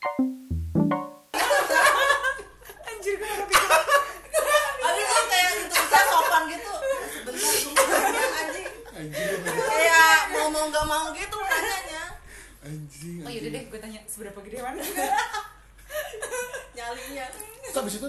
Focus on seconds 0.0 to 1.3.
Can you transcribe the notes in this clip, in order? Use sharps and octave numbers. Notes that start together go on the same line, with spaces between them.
D5 F#5 A#5 C6 C7
C4
E2
E3 G3 A3 D4
C#5 D5 F#5 A#5 C6 C#6